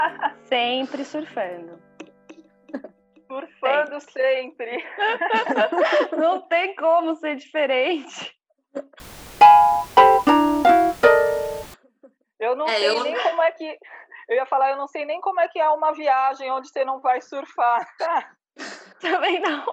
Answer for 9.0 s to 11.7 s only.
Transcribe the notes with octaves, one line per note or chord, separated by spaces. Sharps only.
F5 G#5 B5
G4 A4 C5 B5
D4 E4 A#5
E4 F#4 F5
A4 A#4 D5 D#5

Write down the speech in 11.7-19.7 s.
Eu não É, sei eu- nem como é que. Eu ia falar, eu não sei nem como é que é uma viagem onde você não vai surfar. Também não.